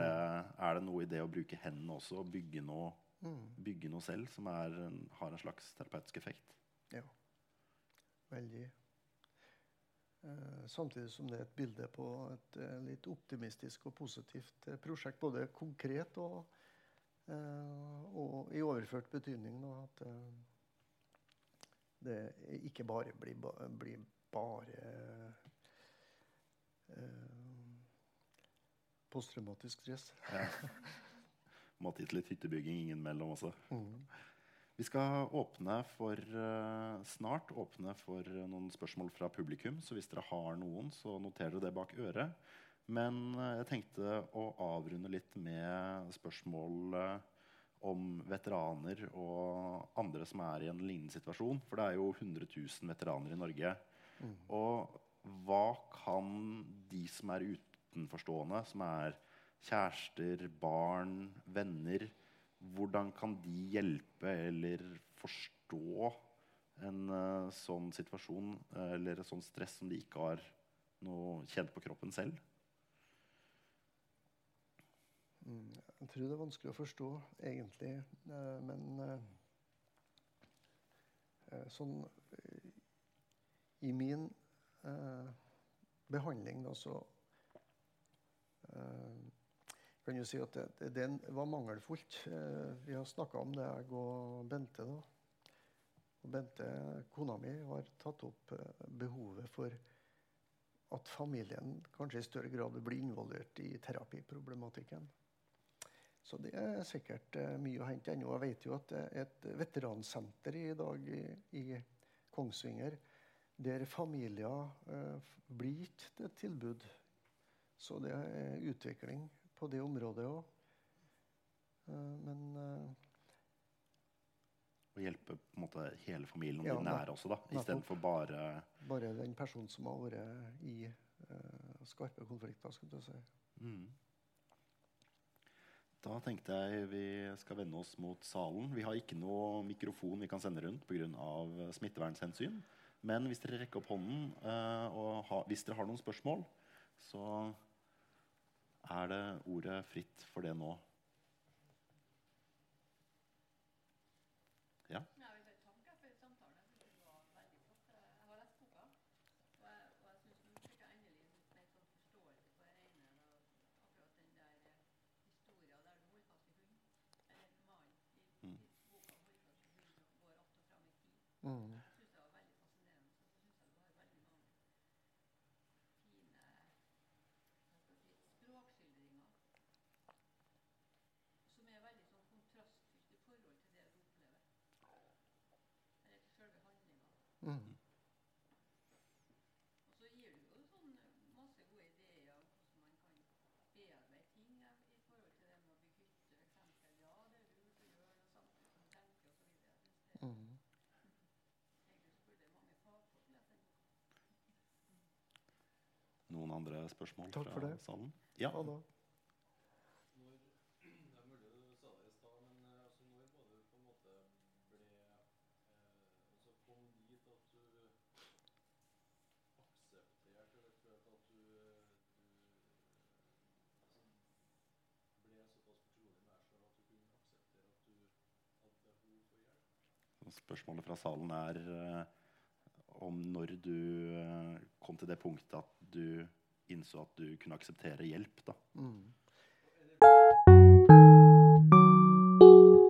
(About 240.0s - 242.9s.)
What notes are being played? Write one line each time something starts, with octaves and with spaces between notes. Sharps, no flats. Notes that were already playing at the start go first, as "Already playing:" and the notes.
A4 F5 G#5
F#2 F#4
D#3 A4 G#5
F#3 D6
F#4 G#4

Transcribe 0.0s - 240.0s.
det, er det noe i det å bruke hendene også, og bygge noe, bygge noe selv, som er, har en slags terapeutisk effekt? Ja. Veldig. Eh, samtidig som det er et bilde på et eh, litt optimistisk og positivt eh, prosjekt. Både konkret og, og i overført betydning. At det ikke bare blir, blir bare posttraumatisk stress. Måtte til litt hyttebygging innimellom også. Vi skal åpne for eh, snart åpne for eh, noen spørsmål fra publikum. Så hvis dere har noen, så noterer dere det bak øret. Men eh, jeg tenkte å avrunde litt med spørsmål om veteraner og andre som er i en lignende situasjon. For det er jo 100 000 veteraner i Norge. Og hva kan de som er utenforstående, som er kjærester, barn, venner Hvordan kan de hjelpe eller forstå en uh, sånn situasjon eh, eller et sånt stress som de ikke har noe kjent på kroppen selv? Jeg tror det er vanskelig å forstå, egentlig. Eh, men sånn I min eh, behandling, da, så kan jo si at det, det, var mangelfullt. Eh, vi har snakka om det, jeg og Bente. da. Og Bente, kona mi, har tatt opp eh, behovet for at familien kanskje i større grad blir involvert i terapiproblematikken. Så det er sikkert eh, mye å hente ennå. Jeg vet jo at det er et veteransenter i dag i, i Kongsvinger der familier eh, blir gitt et tilbud. Så det er utvikling på det området òg. men eh, Å hjelpe på en måte hele familien og Ja, de nære også, da, istedenfor bare bare den personen som har vært i eh, skarpe konflikter, skulle jeg si. Mm. Da tenkte jeg vi skal vende oss mot salen. Vi har ikke noe mikrofon vi kan sende rundt pga. smittevernhensyn. Men hvis dere rekker opp hånden, eh, og ha, hvis dere har noen spørsmål, så er det ordet fritt for det nå. Ja. Ja, jeg vil bare takke for samtalen. Jeg synes det var veldig flott. Jeg har lest boka, og jeg, og jeg synes nå fikk jeg endelig litt mer sånn forståelse for det ene. Da, akkurat den der eh, historien der du holder fast i hund, eller mannen i, i boka holder fast i hund og går att og fram i tid. Mm. Jeg synes det var veldig fascinerende. Så synes jeg du har veldig mange fine hva skal jeg si, språkskildringer som er veldig sånn kontrastfylt i forhold til det du opplever. Eller til selve handlinga. Mm. Og så gir du jo sånn eh, masse gode ideer om hvordan man kan bearbeide ting eh, i forhold til det med å bygge hytte, eksempel. Ja, det er lurt å gjøre det samtidig som du tenker og så videre. Jeg synes det Mm. egentlig så burde mange fagfolk lese den Noen andre spørsmål Takk for fra salen? Ja. Ja, da. Når, det er mulig du sa det i stad, men eh, altså, når var du på en måte ble eh, altså kom dit at du aksepterte rett og slett at du, du altså, ble såpass fortrolig med deg sjøl at du kunne akseptere at du hadde behov for hjelp? Og Spørsmålet fra salen er eh, om når du eh, kom til det punktet at du innså at du kunne akseptere hjelp? da? Eller